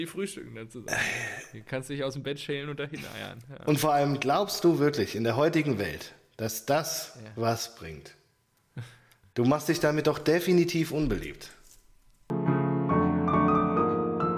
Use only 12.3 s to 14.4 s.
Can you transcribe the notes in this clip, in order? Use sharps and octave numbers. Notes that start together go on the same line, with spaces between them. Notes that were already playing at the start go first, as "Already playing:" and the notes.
Already playing: C#3 F3 A3
C#3 F3 A3
F2 D3 F#3 A3 C#6
D6
F2 D3 F#3 A3 C#6
D#6
D6
G#2 F3 A#3 D#6
F3 E6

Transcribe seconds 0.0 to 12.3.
die frühstücken dann zusammen. Du kannst dich aus dem Bett schälen und dahin eiern. Ja. Und vor allem, glaubst du wirklich in der heutigen Welt, dass das Ja. was bringt? Du machst dich damit doch definitiv unbeliebt.